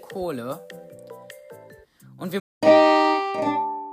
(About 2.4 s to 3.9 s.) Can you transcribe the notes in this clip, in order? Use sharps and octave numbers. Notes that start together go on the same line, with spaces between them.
D#4 G4
D#4
D4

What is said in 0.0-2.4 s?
Kohle. Und wir